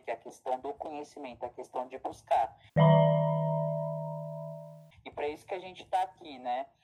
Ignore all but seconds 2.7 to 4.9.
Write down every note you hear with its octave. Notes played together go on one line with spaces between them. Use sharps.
D#3 D5 E5 A#5 B5